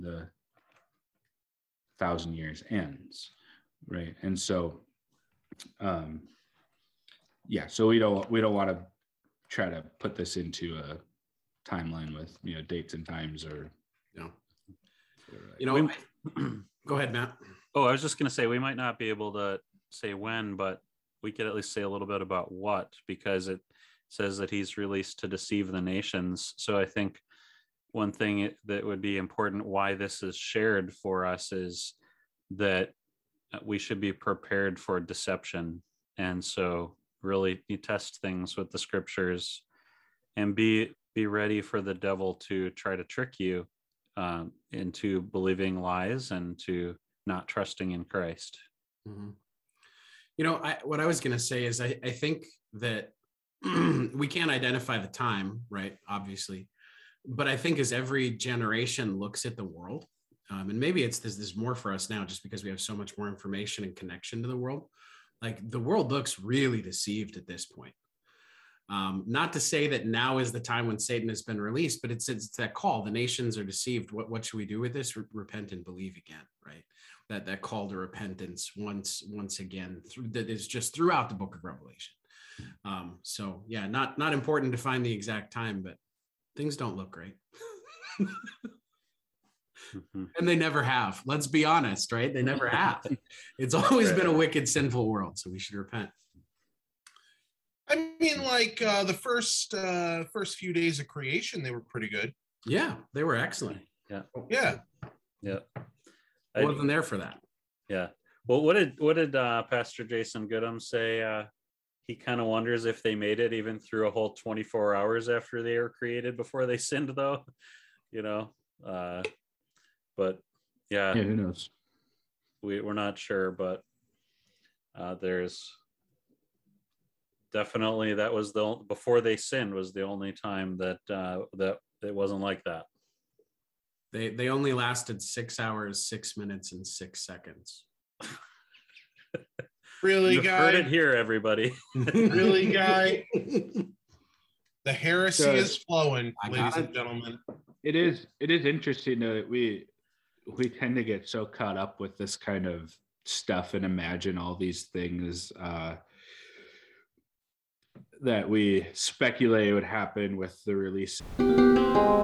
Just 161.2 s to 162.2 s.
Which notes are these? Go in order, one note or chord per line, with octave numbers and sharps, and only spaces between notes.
B3 G4
A#3
B3 G4
C4
G#3